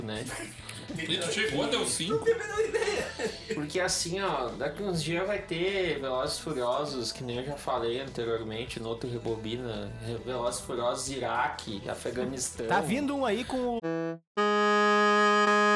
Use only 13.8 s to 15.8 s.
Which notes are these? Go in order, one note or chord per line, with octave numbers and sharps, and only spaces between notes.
E3
G#3
G#3